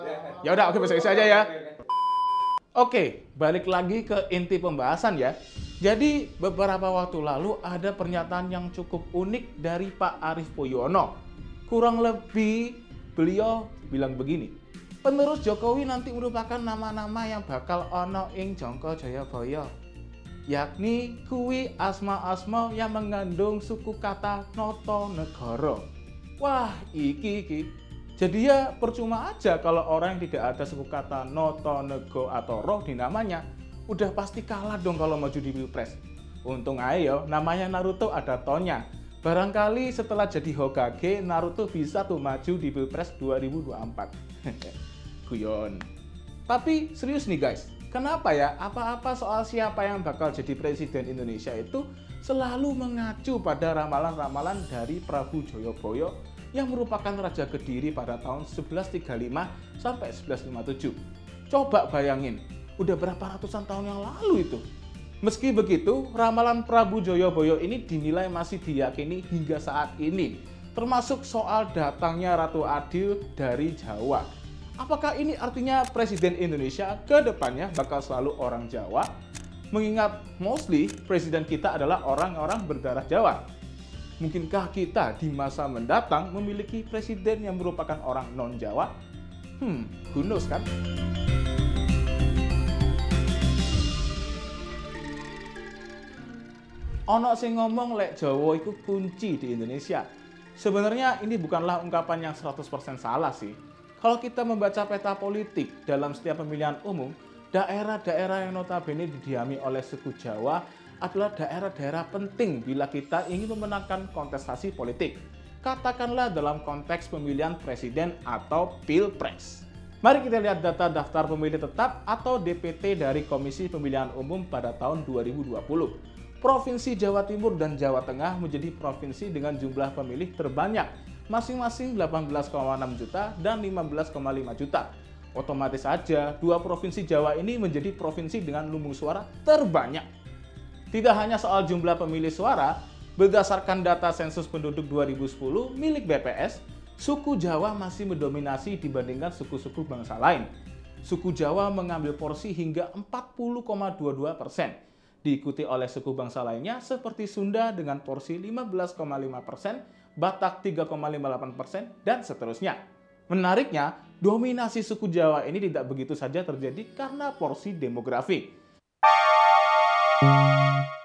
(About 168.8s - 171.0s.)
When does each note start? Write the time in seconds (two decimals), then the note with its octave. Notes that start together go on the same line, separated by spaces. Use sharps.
169.03 D#5 F5 G5 A5 C#6 D6
170.22 C#3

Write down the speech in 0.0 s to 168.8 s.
ya udah oke bahasa Indonesia aja ya Oke, balik lagi ke inti pembahasan ya. Jadi, beberapa waktu lalu ada pernyataan yang cukup unik dari Pak Arief Poyono. Kurang lebih beliau bilang begini. Penerus Jokowi nanti merupakan nama-nama yang bakal ono ing Jongko Jayabaya. Yakni kuwi asma-asma yang mengandung suku kata Noto Negoro. Wah, iki iki jadi ya percuma aja kalau orang yang tidak ada suku kata noto, nego, atau roh di namanya, udah pasti kalah dong kalau maju di pilpres. Untung ayo, namanya Naruto ada tonya. Barangkali setelah jadi Hokage, Naruto bisa tuh maju di pilpres 2024. Guyon. Tapi serius nih guys, kenapa ya apa-apa soal siapa yang bakal jadi presiden Indonesia itu selalu mengacu pada ramalan-ramalan dari Prabu Joyoboyo yang merupakan Raja Kediri pada tahun 1135 sampai 1157. Coba bayangin, udah berapa ratusan tahun yang lalu itu. Meski begitu, ramalan Prabu Joyoboyo ini dinilai masih diyakini hingga saat ini, termasuk soal datangnya Ratu Adil dari Jawa. Apakah ini artinya Presiden Indonesia ke depannya bakal selalu orang Jawa? Mengingat mostly Presiden kita adalah orang-orang berdarah Jawa. Mungkinkah kita di masa mendatang memiliki presiden yang merupakan orang non-Jawa? Hmm, who knows kan? Ono sing ngomong lek Jawa itu kunci di Indonesia. Sebenarnya ini bukanlah ungkapan yang 100% salah sih. Kalau kita membaca peta politik dalam setiap pemilihan umum, daerah-daerah yang notabene didiami oleh suku Jawa adalah daerah-daerah penting bila kita ingin memenangkan kontestasi politik. Katakanlah dalam konteks pemilihan presiden atau pilpres. Mari kita lihat data daftar pemilih tetap atau DPT dari Komisi Pemilihan Umum pada tahun 2020. Provinsi Jawa Timur dan Jawa Tengah menjadi provinsi dengan jumlah pemilih terbanyak, masing-masing 18,6 juta dan 15,5 juta. Otomatis saja, dua provinsi Jawa ini menjadi provinsi dengan lumbung suara terbanyak. Tidak hanya soal jumlah pemilih suara, berdasarkan data sensus penduduk 2010 milik BPS, suku Jawa masih mendominasi dibandingkan suku-suku bangsa lain. Suku Jawa mengambil porsi hingga 40,22 persen, diikuti oleh suku bangsa lainnya seperti Sunda dengan porsi 15,5 persen, Batak 3,58 persen, dan seterusnya. Menariknya, dominasi suku Jawa ini tidak begitu saja terjadi karena porsi demografi